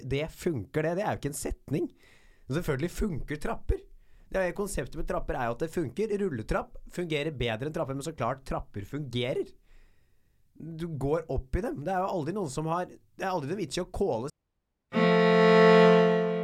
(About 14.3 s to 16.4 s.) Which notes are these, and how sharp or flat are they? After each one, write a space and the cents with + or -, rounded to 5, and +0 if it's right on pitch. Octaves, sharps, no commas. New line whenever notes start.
F3 +0 A3 +0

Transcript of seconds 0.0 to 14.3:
Det funker, det. Det er jo ikke en setning. Selvfølgelig funker trapper. Det er Konseptet med trapper er jo at det funker. Rulletrapp fungerer bedre enn trapper, men så klart, trapper fungerer. Du går opp i dem. Det er jo aldri noen som har Det er aldri noen vits i å kåle